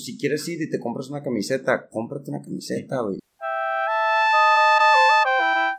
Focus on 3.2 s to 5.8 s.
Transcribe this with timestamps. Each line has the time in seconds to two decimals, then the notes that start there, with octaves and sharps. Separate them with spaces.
3.42 E5 G5
3.88 A5
4.33 D#5
4.56 D#5
4.79 D#5 A5
4.95 C5
5.10 D#5
5.25 C5 G5
5.41 E4
5.55 E4